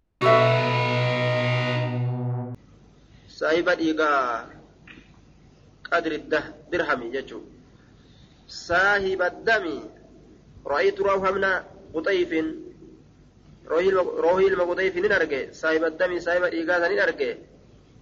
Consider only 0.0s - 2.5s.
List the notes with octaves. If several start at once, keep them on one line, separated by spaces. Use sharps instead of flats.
B2 D#4 F#4 A4 B4 E5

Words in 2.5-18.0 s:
صاحب ديغا قدر الدرهم يجو. صاحب الدم رأيت روح من قطيف. روحي المقطيف نرجع صاحب الدم صاحب ديغا نرجع